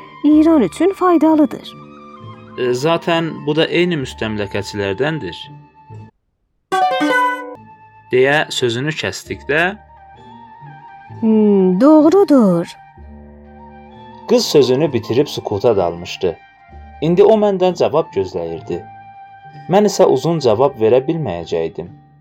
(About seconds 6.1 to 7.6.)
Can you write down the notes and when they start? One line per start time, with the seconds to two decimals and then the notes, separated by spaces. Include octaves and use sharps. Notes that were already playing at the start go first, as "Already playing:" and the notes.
6.72 F#4
6.81 D5
6.91 C5
7.00 D4
7.10 B4